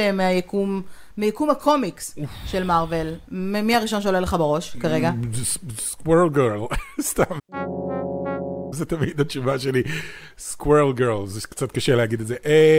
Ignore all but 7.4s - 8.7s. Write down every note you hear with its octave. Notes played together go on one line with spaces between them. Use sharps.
F2 C#3 F#3 C#4
C4
C#4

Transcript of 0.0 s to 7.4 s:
אה, מהיקום, מיקום הקומיקס של מארוול, מי הראשון שעולה לך בראש כרגע? סקוורל גרל, סתם,